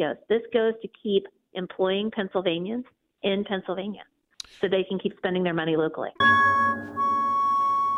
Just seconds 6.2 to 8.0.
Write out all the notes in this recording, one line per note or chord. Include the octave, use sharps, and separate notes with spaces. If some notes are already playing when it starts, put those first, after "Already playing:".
Already playing: C#6 G#6
C#6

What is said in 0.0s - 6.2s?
goes. This goes to keep employing Pennsylvanians in Pennsylvania so they can keep spending their money locally.